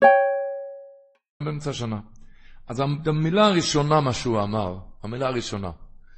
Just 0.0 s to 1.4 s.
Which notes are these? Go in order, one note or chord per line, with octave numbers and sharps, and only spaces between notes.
C#5 G5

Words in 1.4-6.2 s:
באמצע השנה. אז המילה הראשונה, מה שהוא אמר, המילה הראשונה,